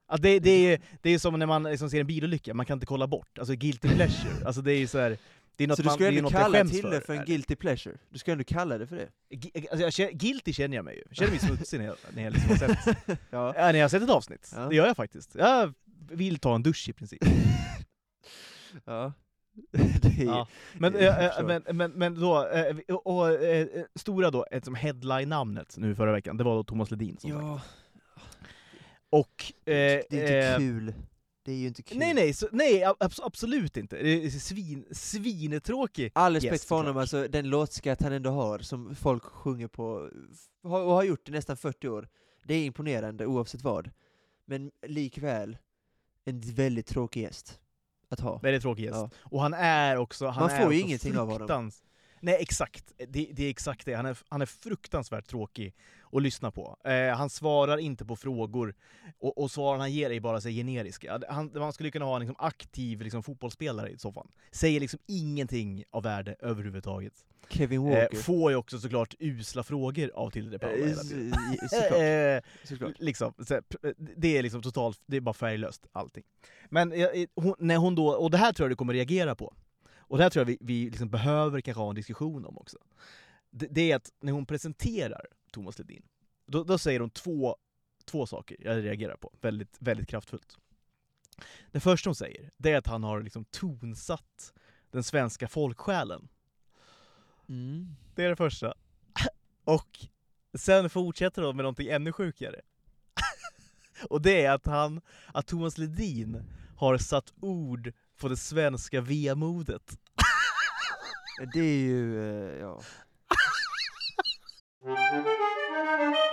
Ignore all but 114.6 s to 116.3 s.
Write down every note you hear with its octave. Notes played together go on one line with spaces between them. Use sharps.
C3
G5
D3
A4
G#4
D5
D#4
D#4
D4
D#5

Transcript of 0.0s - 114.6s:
Att det, det, är, det är som när man liksom ser en bilolycka, man kan inte kolla bort. Alltså guilty pleasure. Alltså det är ju så här, det är något Så du man, skulle det är ändå kalla till det för en guilty pleasure? Du skulle ändå kalla det för det? Gi- Alltså känner, guilty känner jag mig ju. Jag känner mig smutsig när jag, när jag liksom har sett, Ja. ja, när jag har sett ett avsnitt. Ja. Det gör jag faktiskt. Jag vill ta en dusch i princip. ja. det är, Ja. Men, eh, eh, förstår. men, men, men då, eh, och, och, eh, eh, stora då, ett som headline-namnet nu förra veckan, det var då Thomas Ledin som sagt. Och... det är eh, inte eh, kul. Det är ju inte kul. Nej nej, så, nej abs- absolut inte. Det är svin, svinetråkig. All respekt Yes, för honom, alltså den låtskatt han ändå har, som folk sjunger på, och har gjort i nästan 40 år. Det är imponerande oavsett vad. Men likväl, en väldigt tråkig gäst att ha. Väldigt tråkig gäst. Ja. Och han är också... Han Man är får ju ingenting av honom. Nej exakt, det, det är exakt det. Han är, han är fruktansvärt tråkig att lyssna på. Eh, han svarar inte på frågor, och, och svaren han ger är bara så generiska. Han, man skulle kunna ha en liksom aktiv liksom, fotbollsspelare i så fall. Säger liksom ingenting av värde överhuvudtaget. Kevin Eh, Walker. får ju också såklart usla frågor av Tilde de Paula Eh, hela tiden. Såklart. Eh, såklart. liksom, så det är liksom totalt, det är bara färglöst allting. Men eh, hon, när hon då, och det här tror jag du kommer reagera på, och det här tror jag vi, vi liksom behöver kanske ha en diskussion om också. Det, det är att när hon presenterar Thomas Ledin, då, då säger hon två, två saker jag reagerar på, väldigt, väldigt kraftfullt. Det första hon säger, det är att han har liksom tonsatt den svenska folksjälen. Mm. Det är det första. Och sen fortsätter de med någonting ännu sjukare. Och det är att han, att Thomas Ledin har satt ord på det svenska vemodet. Det är ju, eh, ja.